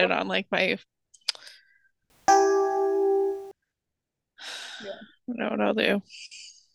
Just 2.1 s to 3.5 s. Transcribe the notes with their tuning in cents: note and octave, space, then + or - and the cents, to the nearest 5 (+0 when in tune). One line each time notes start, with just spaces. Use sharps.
E4 +0 G4 +0 G#5 +0